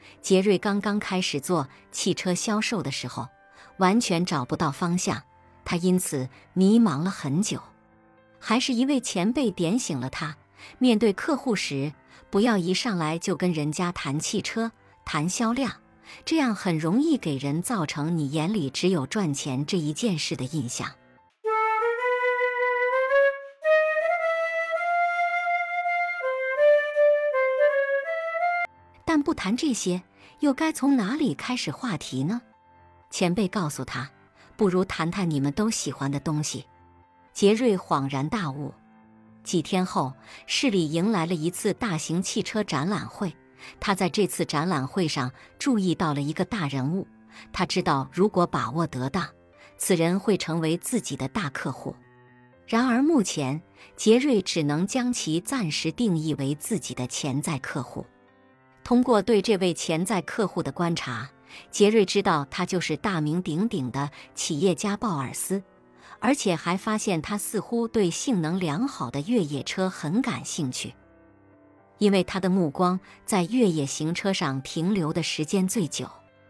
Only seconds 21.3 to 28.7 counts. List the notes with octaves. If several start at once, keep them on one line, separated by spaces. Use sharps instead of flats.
A4
A#4
B4
C5
C#5
D#5
E5
F5
E5
F5
F5
C5
D5
D5
C5
D5
C#5
E5
F5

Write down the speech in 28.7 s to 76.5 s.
但不谈这些，又该从哪里开始话题呢？前辈告诉他：不如谈谈你们都喜欢的东西。杰瑞恍然大悟。几天后，市里迎来了一次大型汽车展览会。他在这次展览会上注意到了一个大人物。他知道，如果把握得当，此人会成为自己的大客户。然而，目前杰瑞只能将其暂时定义为自己的潜在客户。通过对这位潜在客户的观察，杰瑞知道他就是大名鼎鼎的企业家鲍尔斯。而且还发现他似乎对性能良好的越野车很感兴趣，因为他的目光在越野行车上停留的时间最久。